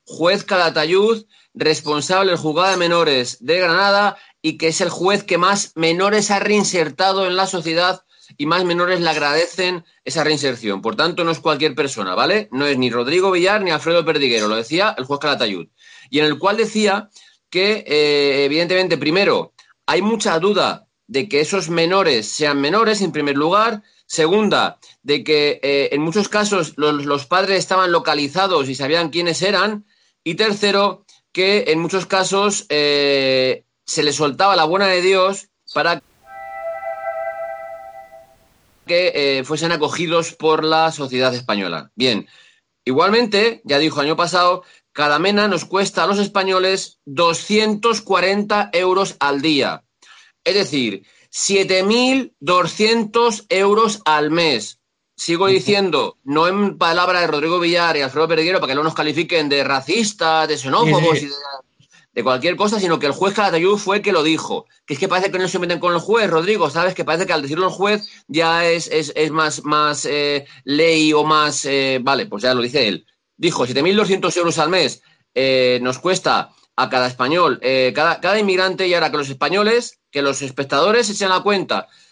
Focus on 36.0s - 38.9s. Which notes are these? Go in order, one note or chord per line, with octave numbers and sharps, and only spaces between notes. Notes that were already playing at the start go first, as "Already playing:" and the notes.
E5 G5